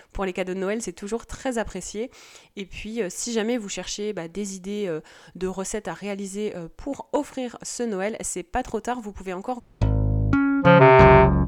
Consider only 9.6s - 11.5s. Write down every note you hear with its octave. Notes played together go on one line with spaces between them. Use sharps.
G#1
C#4
C#3 F3
C3
F#1 C#2 F#2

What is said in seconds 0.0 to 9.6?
Pour les cadeaux de Noël c'est toujours très apprécié. Et puis euh, si jamais vous cherchez bah, des idées de recettes à réaliser pour offrir ce Noël, c'est pas trop tard, vous pouvez encore